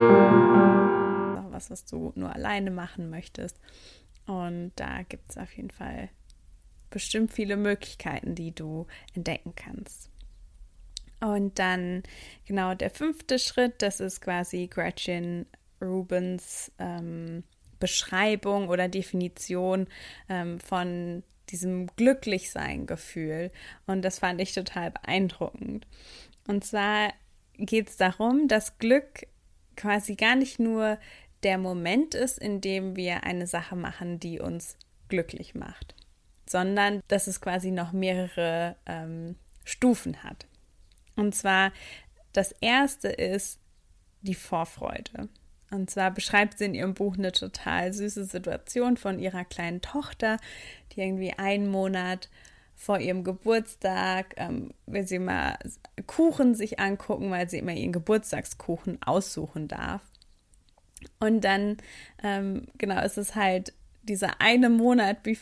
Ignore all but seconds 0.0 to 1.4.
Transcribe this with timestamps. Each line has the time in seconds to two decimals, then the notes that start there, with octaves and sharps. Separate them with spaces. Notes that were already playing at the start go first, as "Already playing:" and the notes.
Already playing: A#2 A#3
0.09 G3
0.31 A#2
0.54 G3